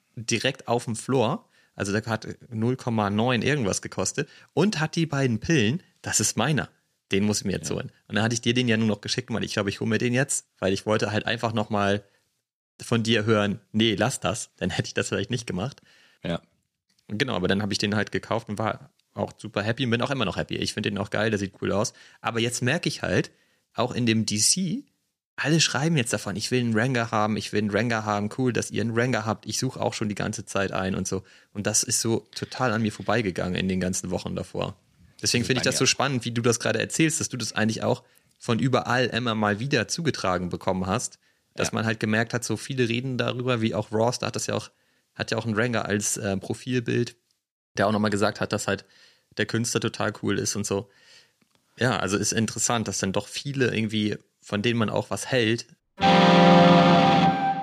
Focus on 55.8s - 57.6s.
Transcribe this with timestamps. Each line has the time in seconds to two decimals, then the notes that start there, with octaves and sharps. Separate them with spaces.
56.02 F2 D#3 F3 G3 C#4 G5